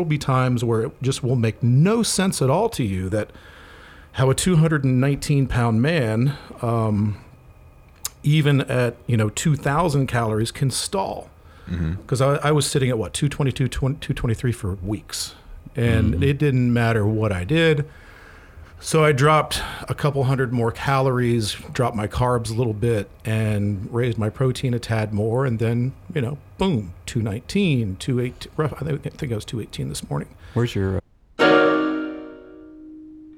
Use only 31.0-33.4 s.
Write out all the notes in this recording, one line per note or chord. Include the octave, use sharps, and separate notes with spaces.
C4 D#4 F#4 A#4 C#5 D5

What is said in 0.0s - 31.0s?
be times where it just will make no sense at all to you that how a 219 pound man, um, even at you know 2,000 calories, can stall. Because I, I was sitting at what 222, 223 for weeks, and it didn't matter what I did. So I dropped a couple hundred more calories, dropped my carbs a little bit, and raised my protein a tad more. And then, you know, boom, 219, 218. rough- I think I think I was 218 this morning. Where's your